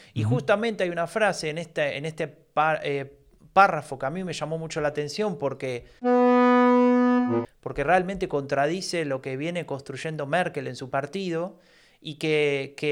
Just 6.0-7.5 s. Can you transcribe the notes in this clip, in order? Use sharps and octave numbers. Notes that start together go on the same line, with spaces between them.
B3
A#2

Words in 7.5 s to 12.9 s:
porque realmente contradice lo que viene construyendo Merkel en su partido y que,